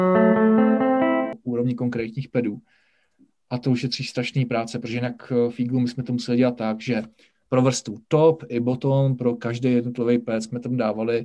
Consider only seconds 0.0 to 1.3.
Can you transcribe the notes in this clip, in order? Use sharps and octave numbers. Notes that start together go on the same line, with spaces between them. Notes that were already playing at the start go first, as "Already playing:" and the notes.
Already playing: F#3
A3
A3
C4
C4
E4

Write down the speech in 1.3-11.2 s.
úrovni konkrétních pedů. A to už je strašný práce, protože jinak eh, v Eagle my jsme to museli dělat tak, že pro vrstvu top i bottom, pro každý jednotlivý ped jsme tam dávali